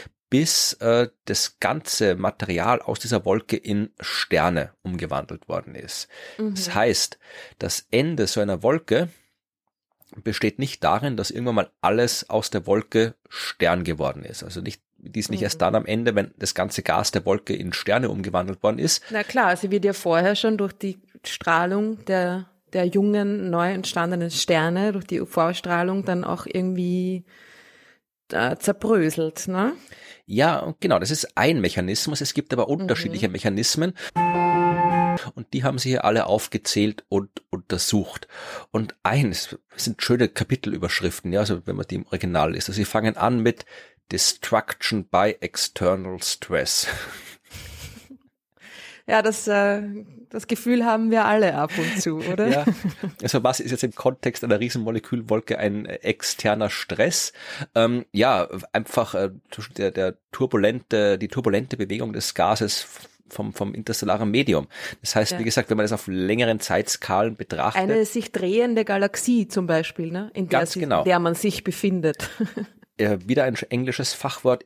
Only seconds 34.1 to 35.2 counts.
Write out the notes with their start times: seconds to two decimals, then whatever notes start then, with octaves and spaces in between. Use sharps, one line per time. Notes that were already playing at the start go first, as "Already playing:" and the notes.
34.16 F3 A5
34.34 F4
34.53 F3
34.71 F3
34.89 F3 G#5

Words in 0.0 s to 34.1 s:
bis äh, das ganze Material aus dieser Wolke in Sterne umgewandelt worden ist. Mhm. Das heißt, das Ende so einer Wolke besteht nicht darin, dass irgendwann mal alles aus der Wolke Stern geworden ist. Also nicht, die ist nicht mhm. erst dann am Ende, wenn das ganze Gas der Wolke in Sterne umgewandelt worden ist. Na klar, sie wird ja vorher schon durch die Strahlung der, der jungen, neu entstandenen Sterne, durch die UV-Strahlung dann auch irgendwie äh, zerbröselt, ne? Ja, genau, das ist ein Mechanismus. Es gibt aber mhm. unterschiedliche mhm. Mechanismen